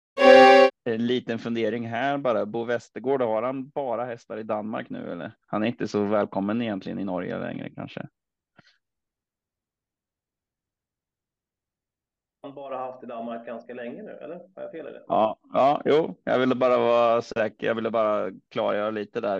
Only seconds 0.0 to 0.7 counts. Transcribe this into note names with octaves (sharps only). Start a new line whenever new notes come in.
C4 G4 C#5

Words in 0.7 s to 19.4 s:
en liten fundering här bara. Bo Westergård, har han bara hästar i Danmark nu eller? Han är inte så välkommen egentligen i Norge längre kanske. Bara haft i Danmark ganska länge nu, eller? Har jag fel i det? Ja, ja, jo, jag ville bara vara säker. Jag ville bara klargöra lite där.